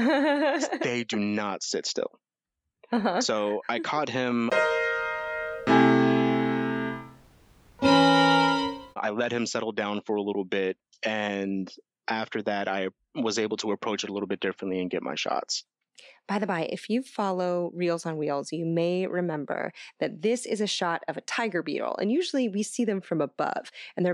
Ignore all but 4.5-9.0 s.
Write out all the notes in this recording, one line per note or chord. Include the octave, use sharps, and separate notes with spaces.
A#4 C5 D#5
C3 A3 E4 G#5
E3 C#4 A#4 C5 B5